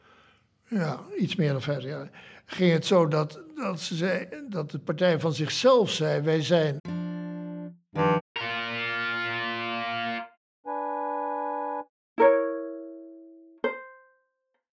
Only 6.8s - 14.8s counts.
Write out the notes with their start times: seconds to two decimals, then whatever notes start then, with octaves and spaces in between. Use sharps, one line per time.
6.85 F3 D4
7.95 G2 D#3 F3
8.36 F4 A#4
10.67 D4 B4 G#5
12.18 E4 A#4 C#5
13.64 C5